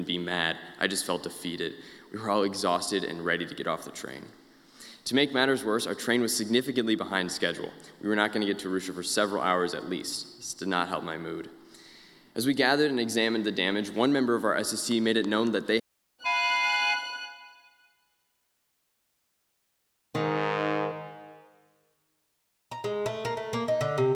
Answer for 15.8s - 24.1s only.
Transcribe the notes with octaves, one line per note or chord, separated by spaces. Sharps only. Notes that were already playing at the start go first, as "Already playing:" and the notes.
F5 G#5 B5 F#6
G#2 D#3
A#5
G#3
A3
A#3
A3
A#3
D#4
D3
C3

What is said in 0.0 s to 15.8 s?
be mad. I just felt defeated. We were all exhausted and ready to get off the train. To make matters worse, our train was significantly behind schedule. We were not going to get to Arusha for several hours at least. This did not help my mood. As we gathered and examined the damage, one member of our SSC made it known that they